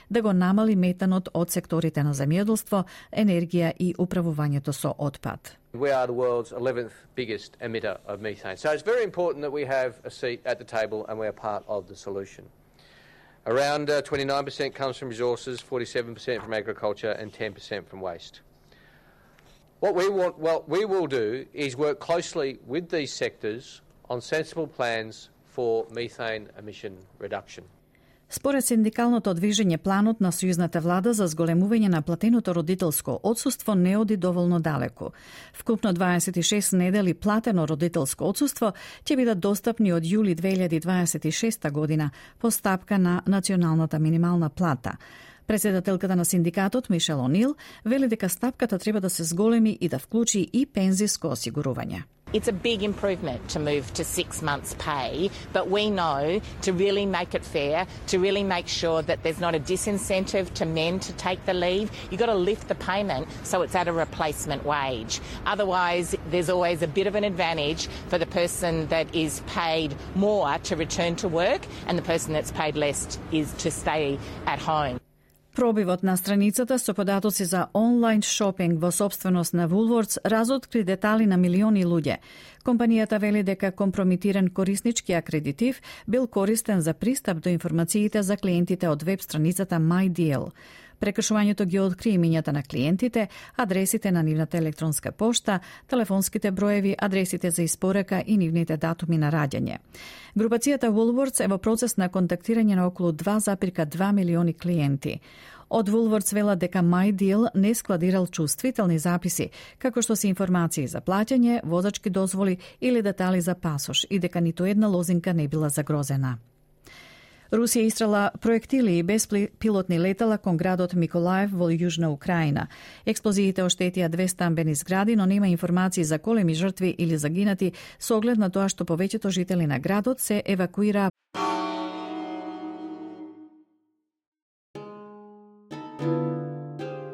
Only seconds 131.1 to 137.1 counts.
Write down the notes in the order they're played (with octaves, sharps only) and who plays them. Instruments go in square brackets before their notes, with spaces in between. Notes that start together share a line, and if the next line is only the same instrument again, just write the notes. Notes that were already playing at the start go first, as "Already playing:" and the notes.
[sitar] A2 F#3 G4 [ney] D#4
[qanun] G#3
D#4 A4 B5
D3 B3 E4 F4
G4 G#4 C5 F5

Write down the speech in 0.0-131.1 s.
да го намали метанот од секторите на земјоделство, енергија и управувањето со отпад. We are the world's 11th biggest emitter of methane. So it's very important that we have a seat at the table and we are part of the solution. Around uh, 29% comes from resources, 47% from agriculture, and 10% from waste. What we want, what we will do is work closely with these sectors on sensible plans for methane emission reduction. Според синдикалното движење, планот на сојузната влада за зголемување на платеното родителско одсуство не оди доволно далеко. Вкупно 26 недели платено родителско одсуство ќе бидат достапни од јули 2026 година по стапка на националната минимална плата. Председателката на синдикатот Мишел Онил вели дека стапката треба да се зголеми и да вклучи и пензиско осигурување. It's a big improvement to move to six months' pay, but we know to really make it fair, to really make sure that there's not a disincentive to men to take the leave, you've got to lift the payment so it's at a replacement wage. Otherwise, there's always a bit of an advantage for the person that is paid more to return to work, and the person that's paid less is to stay at home. Пробивот на страницата со податоци за онлайн шопинг во собственост на Woolworths разоткри детали на милиони луѓе. Компанијата вели дека компромитиран кориснички акредитив бил користен за пристап до информациите за клиентите од веб страницата MyDeal. Прекршувањето ги откри имињата на клиентите, адресите на нивната електронска пошта, телефонските броеви, адресите за испорека и нивните датуми на раѓање. Групацијата Woolworths е во процес на контактирање на околу 2,2 милиони клиенти. Од Вулворц вела дека MyDeal не складирал чувствителни записи, како што се информации за плаќање, возачки дозволи или детали за пасош и дека ниту една лозинка не била загрозена. Русија истрела проектили и беспилотни летала кон градот Миколаев во јужна Украина. Експлозиите оштетија две стамбени згради, но нема информации за големи жртви или загинати, со оглед на тоа што повеќето жители на градот се евакуираа